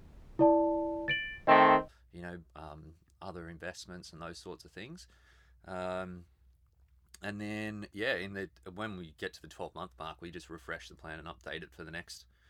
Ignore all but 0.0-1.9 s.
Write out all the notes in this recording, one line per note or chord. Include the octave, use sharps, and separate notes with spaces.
E4 D5 A5
A6 D7 F#7
D#3 A3 C4 D#5 G5